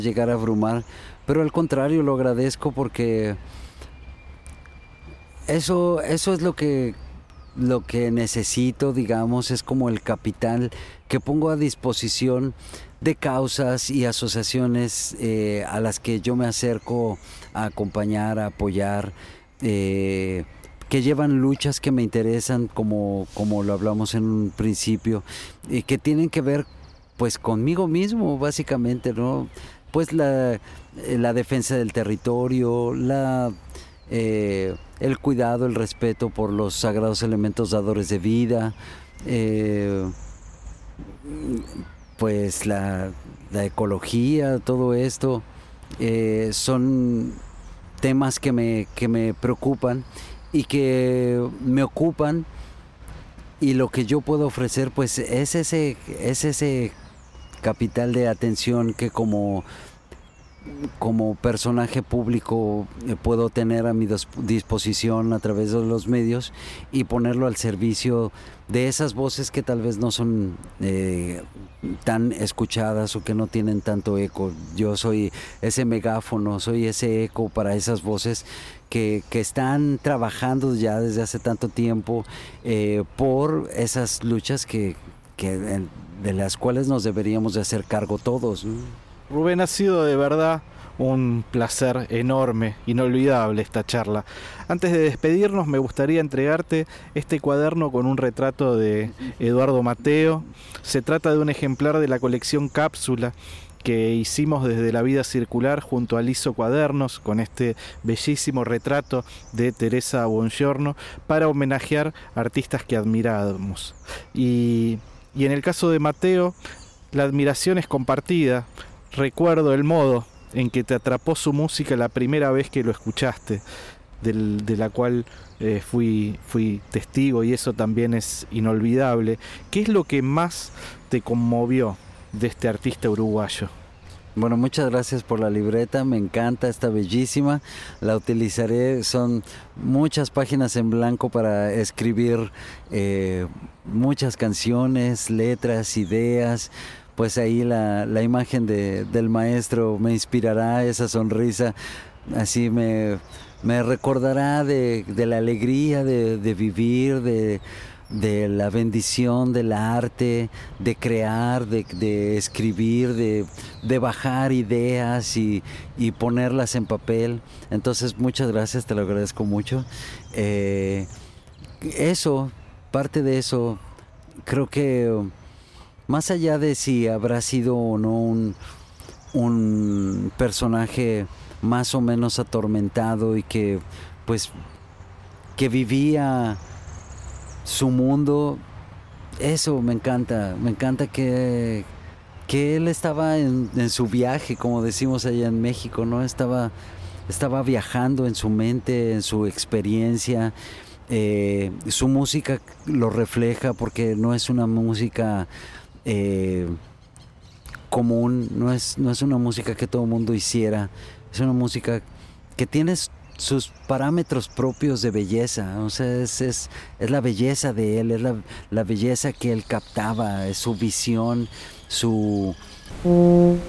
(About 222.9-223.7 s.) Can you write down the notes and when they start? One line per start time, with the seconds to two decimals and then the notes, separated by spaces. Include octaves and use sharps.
223.06 F3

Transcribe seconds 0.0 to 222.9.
llegar a abrumar, pero al contrario lo agradezco porque eso, eso es lo que, lo que necesito, digamos, es como el capital que pongo a disposición de causas y asociaciones eh, a las que yo me acerco a acompañar, a apoyar. Eh, que llevan luchas que me interesan, como, como lo hablamos en un principio, y que tienen que ver pues conmigo mismo, básicamente, ¿no? Pues la, la defensa del territorio, la, eh, el cuidado, el respeto por los sagrados elementos dadores de vida, pues la, la, ecología, todo esto, son temas que me, que me preocupan y que me ocupan y lo que yo puedo ofrecer pues es ese, es ese capital de atención que como como personaje público eh, puedo tener a mi disposición a través de los medios y ponerlo al servicio de esas voces que tal vez no son eh, tan escuchadas o que no tienen tanto eco. Yo soy ese megáfono, soy ese eco para esas voces que, están trabajando ya desde hace tanto tiempo eh, por esas luchas que, de las cuales nos deberíamos de hacer cargo todos. Rubén, ha sido de verdad un placer enorme, inolvidable esta charla. Antes de despedirnos me gustaría entregarte este cuaderno con un retrato de Eduardo Mateo. Se trata de un ejemplar de la colección Cápsula que hicimos desde la vida circular junto a Liso Cuadernos con este bellísimo retrato de Teresa Bongiorno para homenajear artistas que admiramos. Y, y en el caso de Mateo, la admiración es compartida. Recuerdo el modo en que te atrapó su música la primera vez que lo escuchaste, de la cual eh, fui, testigo y eso también es inolvidable. ¿Qué es lo que más te conmovió de este artista uruguayo? Bueno, muchas gracias por la libreta, me encanta, está bellísima, la utilizaré, son muchas páginas en blanco para escribir eh, muchas canciones, letras, ideas, pues ahí la, imagen del maestro me inspirará, esa sonrisa, así me, recordará de, la alegría de, vivir, de, la bendición del arte, de crear, de, escribir, de, bajar ideas y, ponerlas en papel. Entonces, muchas gracias, te lo agradezco mucho. Eh, eso, parte de eso, creo que más allá de si habrá sido o no un, un personaje más o menos atormentado y que pues que vivía su mundo, eso me encanta, me encanta que, que él estaba en, su viaje, como decimos allá en México, ¿no? Estaba, estaba viajando en su mente, en su experiencia. Eh, su música lo refleja porque no es una música eh, común, no es, no es una música que todo el mundo hiciera, es una música que tiene sus parámetros propios de belleza, o sea, es, es, la belleza de él, es la, belleza que él captaba, es su visión, su,